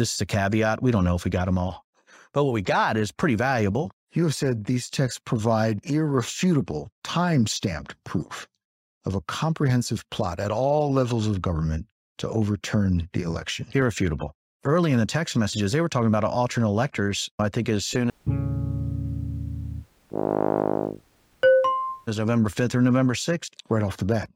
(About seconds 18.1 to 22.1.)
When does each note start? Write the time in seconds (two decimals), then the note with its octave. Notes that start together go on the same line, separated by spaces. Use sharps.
18.26 D#2 A2 C#3 C#4
20.13 G#1
21.43 C5
21.64 C6